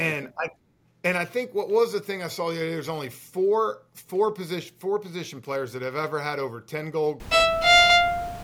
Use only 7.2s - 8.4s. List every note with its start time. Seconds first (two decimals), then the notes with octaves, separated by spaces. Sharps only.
7.32 E5
7.64 F5